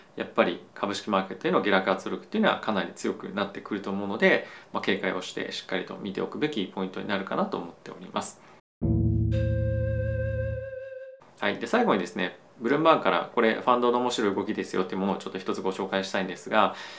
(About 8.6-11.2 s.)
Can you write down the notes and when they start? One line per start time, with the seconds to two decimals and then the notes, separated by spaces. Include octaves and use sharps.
8.82 A#1 D#2 A2
9.32 C5